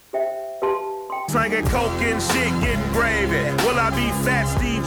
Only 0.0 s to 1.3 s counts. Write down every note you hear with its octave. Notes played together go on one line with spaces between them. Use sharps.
G4 C5 E5 G5
G4 B4 F5 A5 C6
G5 C6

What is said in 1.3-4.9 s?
slanging coke and shit, getting gravy. Will I be fat Steve,